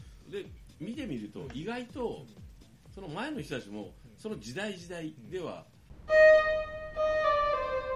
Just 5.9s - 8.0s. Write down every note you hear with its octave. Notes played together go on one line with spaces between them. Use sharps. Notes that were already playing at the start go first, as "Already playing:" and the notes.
D#5
D#5
D5
C5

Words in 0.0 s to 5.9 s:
で見てみると意外とその前の人たちもその時代時代では